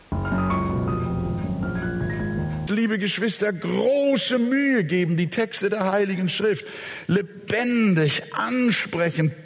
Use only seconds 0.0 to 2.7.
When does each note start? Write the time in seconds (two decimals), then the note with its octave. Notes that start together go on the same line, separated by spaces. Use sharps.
0.12 F#1
0.25 F6
0.32 F#2
0.38 D#6
0.50 C#2 C#6
0.69 B2
0.88 F1 D#6
1.06 F2
1.25 G#1
1.44 F#2
1.63 A#1 F6
1.75 G#6
1.81 A#2 F#6
2.01 G#1 G#6
2.10 A#6
2.19 G#2 G#6
2.38 D#2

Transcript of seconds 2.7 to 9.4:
liebe Geschwister, große Mühe geben, die Texte der Heiligen Schrift lebendig, ansprechend,